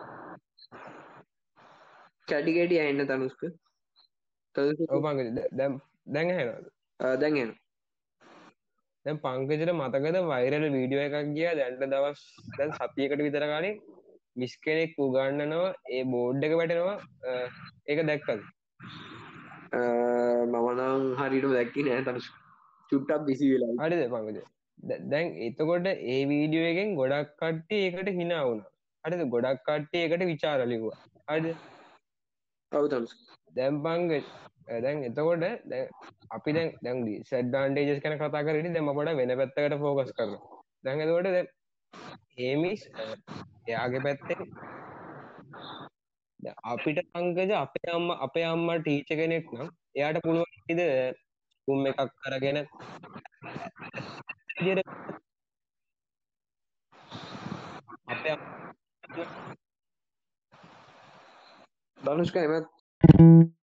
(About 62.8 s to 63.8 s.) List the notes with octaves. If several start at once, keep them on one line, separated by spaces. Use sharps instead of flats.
E3
D#3
G2
E3